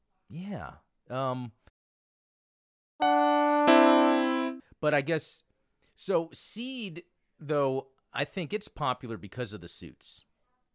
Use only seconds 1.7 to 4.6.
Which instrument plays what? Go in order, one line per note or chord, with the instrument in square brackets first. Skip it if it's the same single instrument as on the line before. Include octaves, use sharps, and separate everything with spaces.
[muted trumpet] D4 [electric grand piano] F#5
[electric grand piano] C4 E4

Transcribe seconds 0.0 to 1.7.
Yeah. Um,